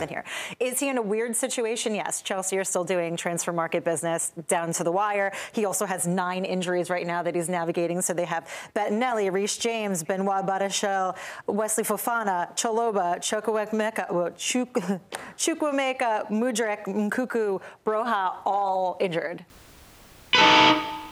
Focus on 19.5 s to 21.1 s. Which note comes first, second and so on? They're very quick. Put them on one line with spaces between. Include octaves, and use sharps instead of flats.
B4 A4 D#4